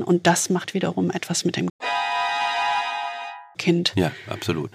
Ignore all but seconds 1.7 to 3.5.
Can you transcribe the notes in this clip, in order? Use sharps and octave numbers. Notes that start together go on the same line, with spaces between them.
F5 G5 G#5 A#5 B5 D#6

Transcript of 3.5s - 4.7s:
Kind. Ja, absolut.